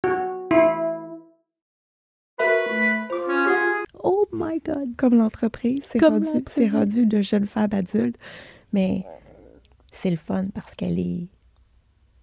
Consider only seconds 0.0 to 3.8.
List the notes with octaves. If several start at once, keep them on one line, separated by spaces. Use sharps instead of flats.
F#4
E4
F#4 A#4 B4 E5 B5
A3
F4 C5 D6
C#4
G4 G#4 F#5